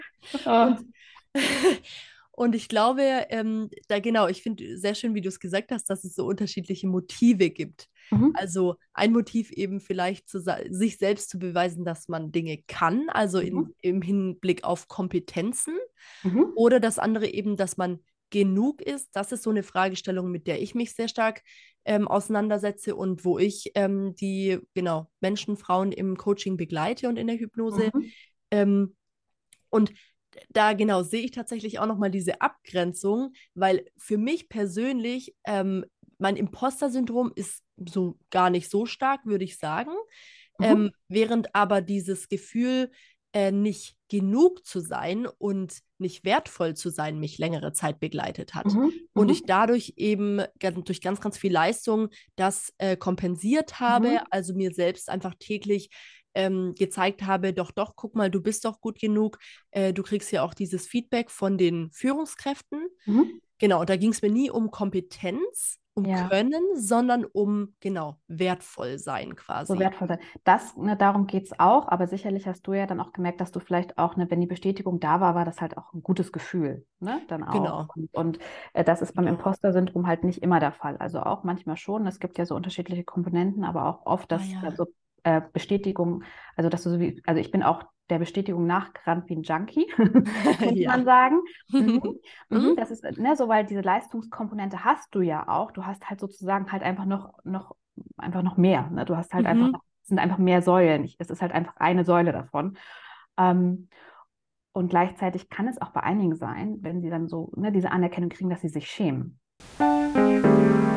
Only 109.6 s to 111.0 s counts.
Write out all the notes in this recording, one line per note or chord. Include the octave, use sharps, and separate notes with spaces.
D4 F#5 A5
G#3 C4
D#3 G3 A3 C4 G4 G#4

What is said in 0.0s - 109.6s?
Und, und ich glaube, ähm, da genau, ich finde sehr schön, wie du es gesagt hast, dass es so unterschiedliche Motive gibt. Mhm. Also ein Motiv eben vielleicht zu, sich selbst zu beweisen, dass man Dinge kann, also in, Mhm. im Hinblick auf Kompetenzen. Mhm. Oder das andere eben, dass man genug ist. Das ist so eine Fragestellung, mit der ich mich sehr stark ähm, auseinandersetze und wo ich ähm, die, genau, Menschen, Frauen im Coaching begleite und in der Hypnose. Mhm. Ähm, und da genau sehe ich tatsächlich auch nochmal diese Abgrenzung, weil für mich persönlich ähm, mein Imposter-Syndrom ist so gar nicht so stark, würde ich sagen. Mhm. Ähm, während aber dieses Gefühl, äh, nicht genug zu sein und nicht wertvoll zu sein, mich längere Zeit begleitet hat. Mhm. Und Mhm. ich dadurch eben durch ganz, ganz viel Leistung das äh, kompensiert habe, Mhm. also mir selbst einfach täglich ähm, gezeigt habe, doch, doch, guck mal, du bist doch gut genug. Äh, du kriegst ja auch dieses Feedback von den Führungskräften. Mhm. Genau, da ging es mir nie um Kompetenz, um Ja. Können, sondern um, genau, wertvoll sein so quasi. wertvoll sein. Das, ne, darum geht es auch, aber sicherlich hast du ja dann auch gemerkt, dass du vielleicht auch, ne, wenn die Bestätigung da war, war das halt auch ein gutes Gefühl, ne, dann auch. Genau. Und, und äh, das ist beim Genau. Imposter-Syndrom halt nicht immer der Fall. Also auch manchmal schon. Es gibt ja so unterschiedliche Komponenten, aber auch oft, Ah dass ja. äh, so äh, Bestätigung, also dass du so wie, also ich bin auch der Bestätigung nachgerannt wie ein Junkie, könnte Ja. man sagen. Mhm. Mhm. Mhm, das ist, ne, so, weil diese Leistungskomponente hast du ja auch. Du hast halt sozusagen halt einfach noch, noch, einfach noch mehr. Ne? Du hast halt einfach Mhm. noch, es sind einfach mehr Säulen. Ich, es ist halt einfach eine Säule davon. Ähm, und gleichzeitig kann es auch bei einigen sein, wenn sie dann so ne, diese Anerkennung kriegen, dass sie sich schämen.